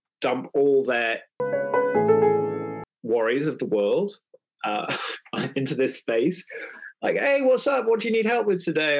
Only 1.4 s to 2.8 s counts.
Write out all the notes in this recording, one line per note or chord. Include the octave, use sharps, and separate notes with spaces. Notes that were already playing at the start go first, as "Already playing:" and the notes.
Already playing: C#3 G#3 B4
C#5
B4
A2 E3 A3 G#4
A4
G#4